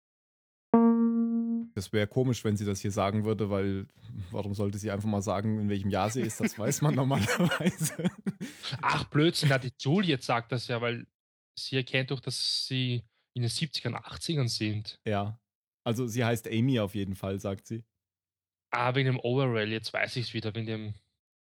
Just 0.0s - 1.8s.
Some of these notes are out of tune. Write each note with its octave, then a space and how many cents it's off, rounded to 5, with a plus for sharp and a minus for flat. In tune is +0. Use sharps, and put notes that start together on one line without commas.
A#3 -15